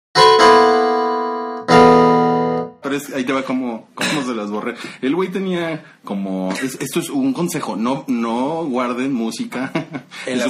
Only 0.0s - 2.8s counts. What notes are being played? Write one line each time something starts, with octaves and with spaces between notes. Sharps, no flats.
F#4 A4 B4 C5 B5 C#6
A#3 B3 E4 A4 C5 F#5
E2 B2 B3 A4 F5 A#5